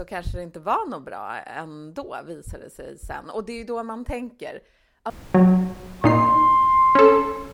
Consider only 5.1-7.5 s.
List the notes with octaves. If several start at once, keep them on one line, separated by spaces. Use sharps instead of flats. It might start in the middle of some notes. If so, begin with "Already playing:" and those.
F#3
A#2 D#4 C6 C7
C#4 A4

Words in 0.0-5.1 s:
kanske det inte var något bra ändå, visar det sig sen. Och det är ju då man tänker, Ja,